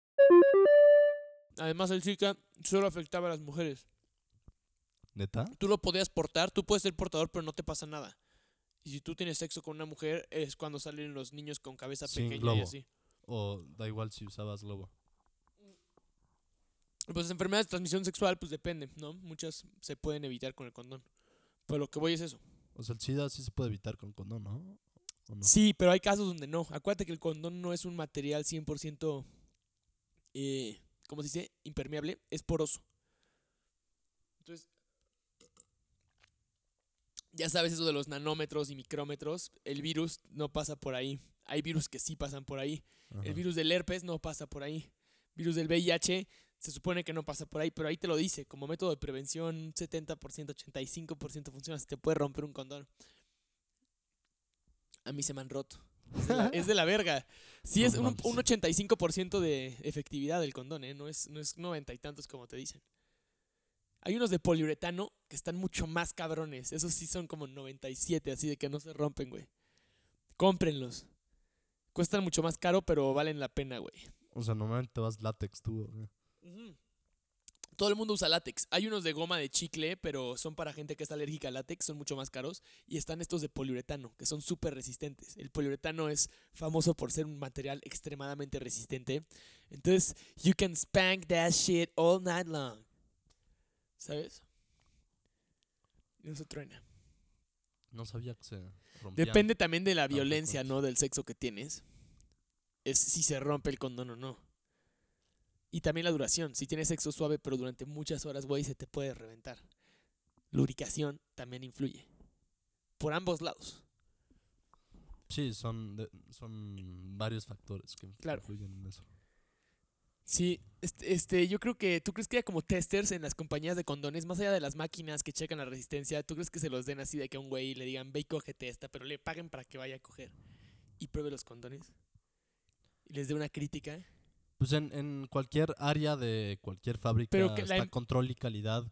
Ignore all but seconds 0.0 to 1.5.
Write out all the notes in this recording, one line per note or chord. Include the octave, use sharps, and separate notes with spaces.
C#5
F4
C#5
G4
D5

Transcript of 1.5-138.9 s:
Además el Zika solo afectaba a las mujeres. ¿Neta? Tú lo podías portar, tú puedes ser portador, pero no te pasa nada. Y si tú tienes sexo con una mujer, es cuando salen los niños con cabeza Sin pequeña y globo. así. O da igual si usabas globo. Pues enfermedades de transmisión sexual, pues depende, ¿no? Muchas se pueden evitar con el condón. Pero lo que voy es eso. O sea, el SIDA sí se puede evitar con condón, ¿no? ¿O no? Sí, pero hay casos donde no. Acuérdate que el condón no es un material 100%, eh, ¿cómo se dice? Impermeable, es poroso. Entonces, ya sabes eso de los nanómetros y micrómetros. El virus no pasa por ahí. Hay virus que sí pasan por ahí. Ajá. El virus del herpes no pasa por ahí. Virus del VIH se supone que no pasa por ahí, pero ahí te lo dice. Como método de prevención, un 70%, 85% funciona. Se te puede romper un condón. A mí se me han roto. Es de la, es de la verga. Sí, No es un, un 85% de efectividad del condón, ¿eh? No es, no es noventa y tantos como te dicen. Hay unos de poliuretano que están mucho más cabrones. Esos sí son como 97, así de que no se rompen, güey. Cómprenlos. Cuestan mucho más caro, pero valen la pena, güey. O sea, normalmente te vas látex tú. Todo el mundo usa látex. Hay unos de goma de chicle, pero son para gente que está alérgica al látex, son mucho más caros. Y están estos de poliuretano, que son súper resistentes. El poliuretano es famoso por ser un material extremadamente resistente. Entonces, you can spank that shit all night long. ¿Sabes? No se truena. No sabía que se rompían. Depende también de la violencia. ¿no? Del sexo que tienes. Es si se rompe el condón o no. Y también la duración. Si tienes sexo suave, pero durante muchas horas, güey, se te puede reventar. Lubricación también influye. Por ambos lados. Sí, son, de- son varios factores que Claro. influyen en eso. Sí, este, este, yo creo que, ¿tú crees que haya como testers en las compañías de condones, más allá de las máquinas que checan la resistencia, ¿tú crees que se los den así de que a un güey le digan, ve y cógete esta, pero le paguen para que vaya a coger y pruebe los condones? Y les dé una crítica. Pues en, en cualquier área de cualquier fábrica Pero que la está em- control y calidad.